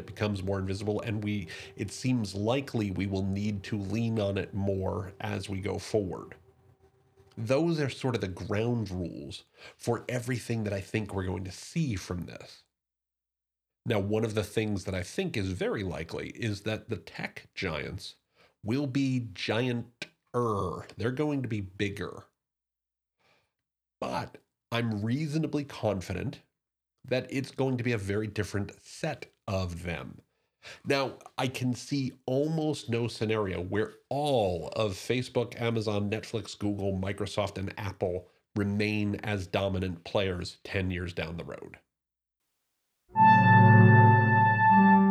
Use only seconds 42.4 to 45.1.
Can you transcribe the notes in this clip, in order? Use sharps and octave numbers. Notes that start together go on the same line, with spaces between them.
A2 C3 F#3 A5
G3